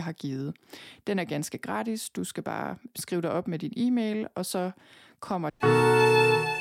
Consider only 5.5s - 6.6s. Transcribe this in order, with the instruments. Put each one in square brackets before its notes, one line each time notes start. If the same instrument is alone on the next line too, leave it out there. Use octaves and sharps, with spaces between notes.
[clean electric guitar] B2 D#3 [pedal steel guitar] F#4 A#4 [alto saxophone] A4 [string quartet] A5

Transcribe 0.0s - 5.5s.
har givet. Den er ganske gratis. Du skal bare skrive dig op med din e-mail, og så kommer